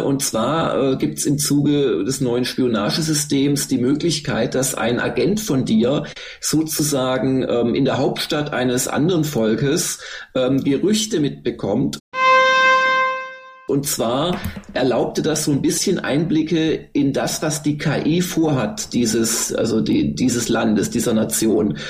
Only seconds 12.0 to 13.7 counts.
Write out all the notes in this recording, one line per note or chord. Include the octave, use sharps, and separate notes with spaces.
C5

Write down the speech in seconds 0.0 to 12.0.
Und zwar äh, gibt es im Zuge des neuen Spionagesystems die Möglichkeit, dass ein Agent von dir sozusagen ähm, in der Hauptstadt eines anderen Volkes äh, ähm, Gerüchte mitbekommt.